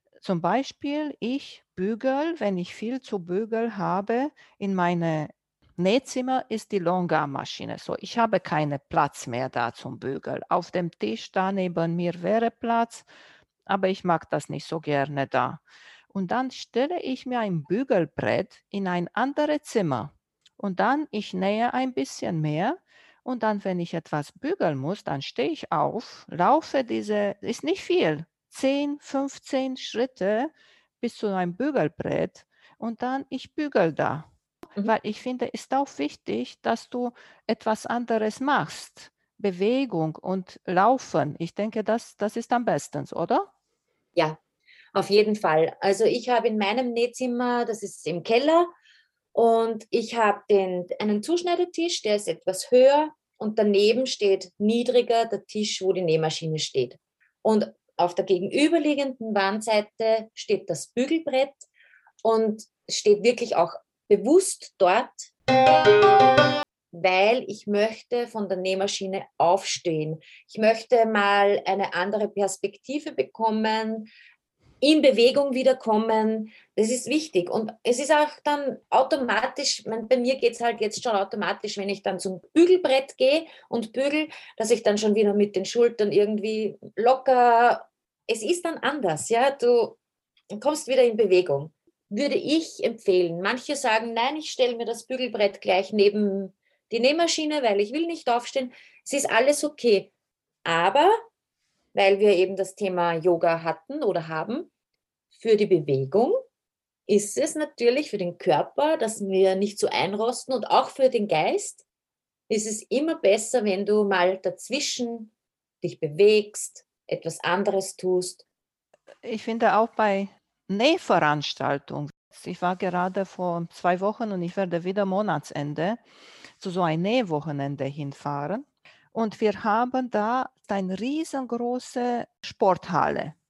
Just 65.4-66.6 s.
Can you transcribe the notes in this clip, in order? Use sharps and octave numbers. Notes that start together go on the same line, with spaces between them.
C4
D#4
G#3
G4
C4
D4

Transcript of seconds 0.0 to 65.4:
Zum Beispiel, ich bügel, wenn ich viel zu bügeln habe, in meine Nähzimmer ist die Longarm-Maschine. So, ich habe keinen Platz mehr da zum Bügeln. Auf dem Tisch da neben mir wäre Platz, aber ich mag das nicht so gerne da. Und dann stelle ich mir ein Bügelbrett in ein anderes Zimmer. Und dann ich nähe ein bisschen mehr. Und dann, wenn ich etwas bügeln muss, dann stehe ich auf, laufe diese, ist nicht viel, 10, 15 Schritte bis zu einem Bügelbrett und dann ich bügel da. Mhm. Weil ich finde, ist auch wichtig, dass du etwas anderes machst. Bewegung und Laufen. Ich denke, das, das ist am besten, oder? Ja, auf jeden Fall. Also ich habe in meinem Nähzimmer, das ist im Keller, und ich habe den, einen Zuschneidetisch, der ist etwas höher und daneben steht niedriger der Tisch, wo die Nähmaschine steht. Und auf der gegenüberliegenden Wandseite steht das Bügelbrett und steht wirklich auch bewusst dort,